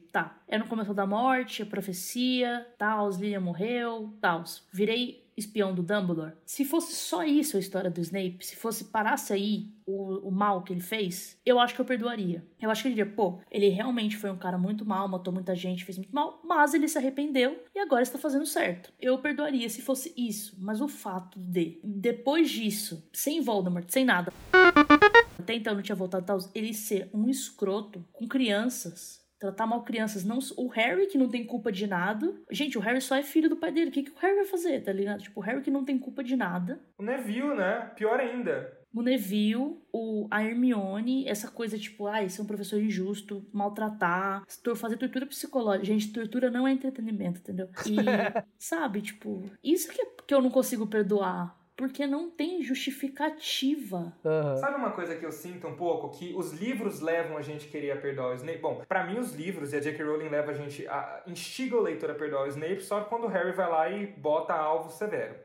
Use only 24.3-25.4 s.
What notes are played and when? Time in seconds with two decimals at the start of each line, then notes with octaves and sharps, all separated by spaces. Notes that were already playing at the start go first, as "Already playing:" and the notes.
24.54 F#4
24.64 F4
24.76 D4
24.90 D4
25.02 G#4
25.15 A#4